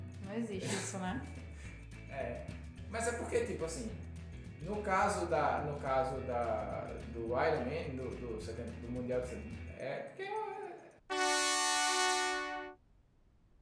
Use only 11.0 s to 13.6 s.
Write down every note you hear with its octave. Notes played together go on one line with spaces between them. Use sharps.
D4 F#4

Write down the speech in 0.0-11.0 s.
Não existe isso, né? é. Mas é porque, tipo assim, no caso da. No caso da. do Ironman, do, do, 70, do Mundial de 70, é porque é